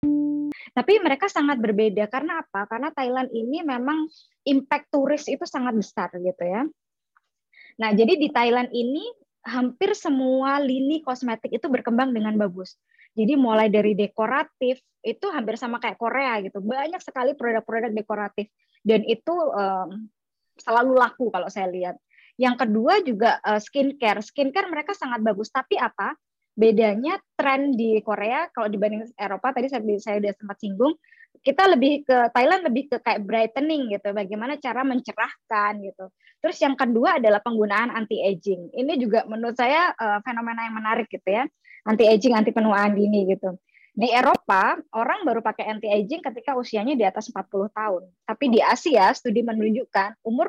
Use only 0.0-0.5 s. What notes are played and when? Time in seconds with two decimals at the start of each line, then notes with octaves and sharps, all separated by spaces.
0.03 D4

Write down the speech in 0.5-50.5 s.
Tapi mereka sangat berbeda karena apa? Karena Thailand ini memang impact turis itu sangat besar gitu ya. Nah, jadi di Thailand ini hampir semua lini kosmetik itu berkembang dengan bagus. Jadi mulai dari dekoratif itu hampir sama kayak Korea gitu. Banyak sekali produk-produk dekoratif dan itu um, selalu laku kalau saya lihat. Yang kedua juga uh, skincare. Skincare mereka sangat bagus, tapi apa? Bedanya tren di Korea kalau dibanding Eropa tadi saya saya sudah sempat singgung, kita lebih ke Thailand lebih ke kayak brightening gitu, bagaimana cara mencerahkan gitu. Terus yang kedua adalah penggunaan anti aging. Ini juga menurut saya uh, fenomena yang menarik gitu ya, anti aging, anti penuaan dini gitu. Di Eropa, orang baru pakai anti aging ketika usianya di atas 40 tahun. Tapi di Asia, studi menunjukkan umur